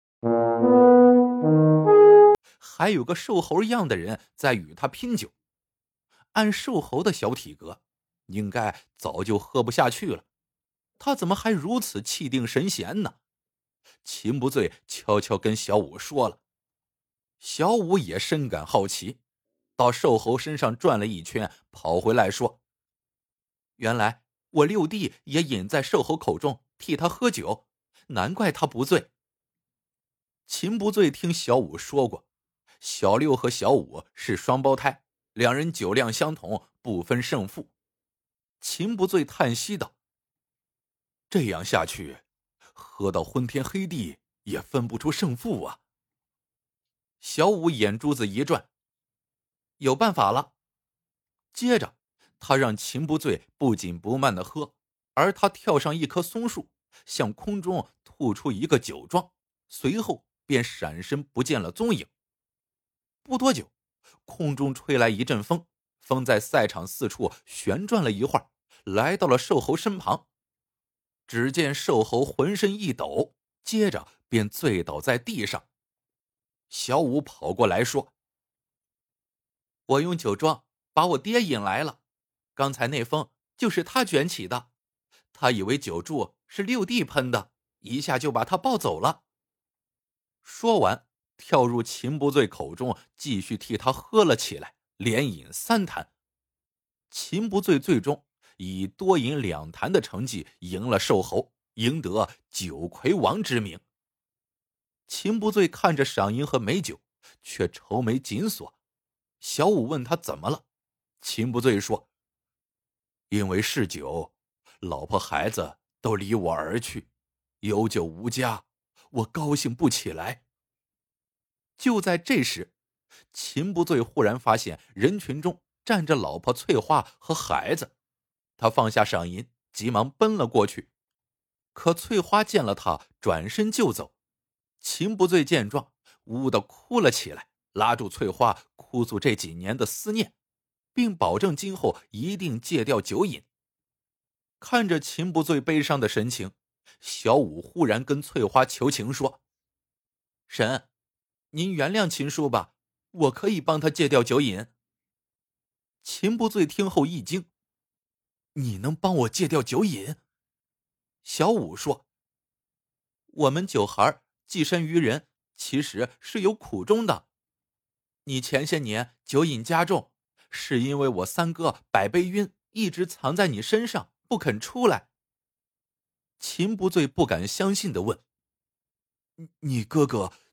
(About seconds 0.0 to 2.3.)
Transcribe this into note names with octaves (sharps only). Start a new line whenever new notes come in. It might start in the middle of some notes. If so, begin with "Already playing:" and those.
A#2
B3
D#3
G#4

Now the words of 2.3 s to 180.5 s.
还有个瘦猴样的人在与他拼酒。按瘦猴的小体格，应该早就喝不下去了。他怎么还如此气定神闲呢？秦不醉悄悄跟小五说了，小五也深感好奇。到瘦猴身上转了一圈，跑回来说：“原来我六弟也饮在瘦猴口中，替他喝酒，难怪他不醉。”秦不醉听小五说过，小六和小五是双胞胎，两人酒量相同，不分胜负。秦不醉叹息道：“这样下去，喝到昏天黑地也分不出胜负啊！”小五眼珠子一转。有办法了。接着，他让秦不醉不紧不慢的喝，而他跳上一棵松树，向空中吐出一个酒庄，随后便闪身不见了踪影。不多久，空中吹来一阵风，风在赛场四处旋转了一会儿，来到了瘦猴身旁。只见瘦猴浑身一抖，接着便醉倒在地上。小五跑过来说。我用酒庄把我爹引来了，刚才那风就是他卷起的。他以为酒柱是六弟喷的，一下就把他抱走了。说完，跳入秦不醉口中，继续替他喝了起来，连饮三坛。秦不醉最终以多饮两坛的成绩赢了瘦猴，赢得酒魁王之名。秦不醉看着赏银和美酒，却愁眉紧锁。小五问他怎么了，秦不醉说：“因为嗜酒，老婆孩子都离我而去，有酒无家，我高兴不起来。”就在这时，秦不醉忽然发现人群中站着老婆翠花和孩子，他放下赏银，急忙奔了过去。可翠花见了他，转身就走。秦不醉见状，呜的哭了起来。拉住翠花，哭诉这几年的思念，并保证今后一定戒掉酒瘾。看着秦不醉悲伤的神情，小五忽然跟翠花求情说：“神，您原谅秦叔吧，我可以帮他戒掉酒瘾。秦不醉听后一惊：“你能帮我戒掉酒瘾？”小五说：“我们酒孩寄身于人，其实是有苦衷的。你前些年酒瘾加重，是因为我三哥百杯晕一直藏在你身上不肯出来。”秦不醉不敢相信的问：“你哥哥